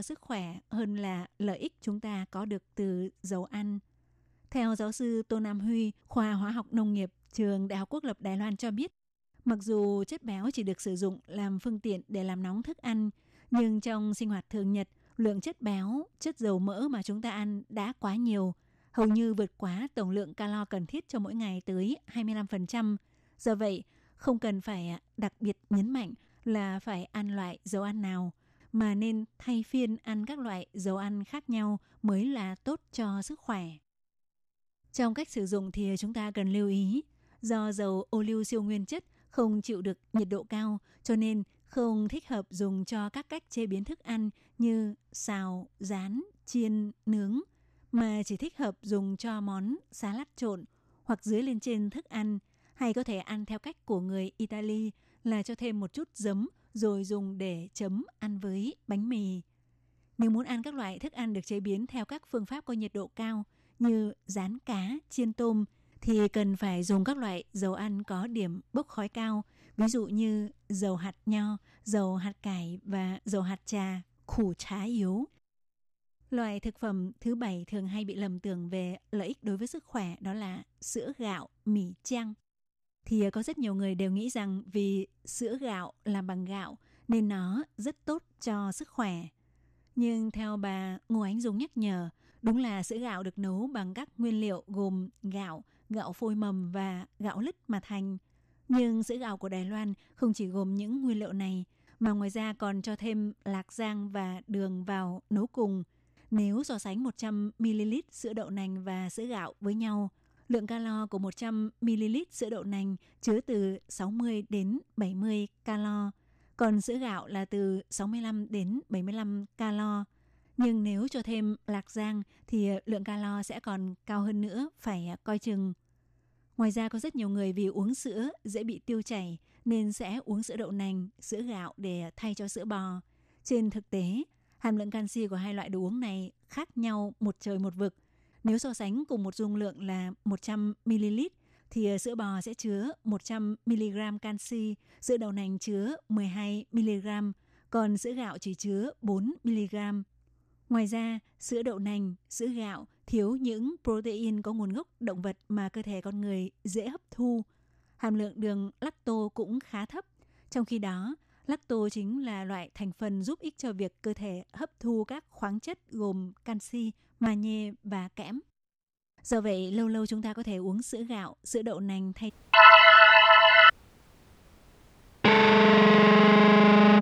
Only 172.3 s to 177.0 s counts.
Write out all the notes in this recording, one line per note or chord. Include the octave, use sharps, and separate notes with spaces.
E5 A5 B5 C6 E6 F#6
G#3 A4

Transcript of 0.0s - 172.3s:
sức khỏe hơn là lợi ích chúng ta có được từ dầu ăn. Theo giáo sư Tô Nam Huy, khoa hóa học nông nghiệp, trường Đại học Quốc lập Đài Loan cho biết, mặc dù chất béo chỉ được sử dụng làm phương tiện để làm nóng thức ăn, nhưng trong sinh hoạt thường nhật, lượng chất béo, chất dầu mỡ mà chúng ta ăn đã quá nhiều, hầu như vượt quá tổng lượng calo cần thiết cho mỗi ngày tới 25%. Do vậy, không cần phải à, đặc biệt nhấn mạnh là phải ăn loại dầu ăn nào, mà nên thay phiên ăn các loại dầu ăn khác nhau mới là tốt cho sức khỏe. Trong cách sử dụng thì chúng ta cần lưu ý, do dầu ô liu siêu nguyên chất không chịu được nhiệt độ cao cho nên không thích hợp dùng cho các cách chế biến thức ăn như xào, rán, chiên, nướng mà chỉ thích hợp dùng cho món salad trộn hoặc dưới lên trên thức ăn hay có thể ăn theo cách của người Italy là cho thêm một chút giấm rồi dùng để chấm ăn với bánh mì. Nếu muốn ăn các loại thức ăn được chế biến theo các phương pháp có nhiệt độ cao như rán cá, chiên tôm thì cần phải dùng các loại dầu ăn có điểm bốc khói cao, ví dụ như dầu hạt nho, dầu hạt cải và dầu hạt trà, khủ trá yếu. Loại thực phẩm thứ bảy thường hay bị lầm tưởng về lợi ích đối với sức khỏe đó là sữa gạo, mì chăng. Thì có rất nhiều người đều nghĩ rằng vì sữa gạo làm bằng gạo nên nó rất tốt cho sức khỏe. Nhưng theo bà Ngô Ánh Dung nhắc nhở, đúng là sữa gạo được nấu bằng các nguyên liệu gồm gạo, gạo phôi mầm và gạo lứt mà thành. Nhưng sữa gạo của Đài Loan không chỉ gồm những nguyên liệu này, mà ngoài ra còn cho thêm lạc giang và đường vào nấu cùng. Nếu so sánh 100ml sữa đậu nành và sữa gạo với nhau, lượng calo của 100ml sữa đậu nành chứa từ 60 đến 70 calo, còn sữa gạo là từ 65 đến 75 calo. Nhưng nếu cho thêm lạc giang thì lượng calo sẽ còn cao hơn nữa, phải coi chừng. Ngoài ra có rất nhiều người vì uống sữa dễ bị tiêu chảy nên sẽ uống sữa đậu nành, sữa gạo để thay cho sữa bò. Trên thực tế, hàm lượng canxi của hai loại đồ uống này khác nhau một trời một vực. Nếu so sánh cùng một dung lượng là 100ml thì ờ, sữa bò sẽ chứa 100mg canxi, sữa đậu nành chứa 12mg, còn sữa gạo chỉ chứa 4mg. Ngoài ra, sữa đậu nành, sữa gạo thiếu những protein có nguồn gốc động vật mà cơ thể con người dễ hấp thu. Hàm lượng đường lacto cũng khá thấp. Trong khi đó, lacto chính là loại thành phần giúp ích cho việc cơ thể hấp thu các khoáng chất gồm canxi, magie và kẽm. Do vậy, lâu lâu chúng ta có thể uống sữa gạo, sữa đậu nành thay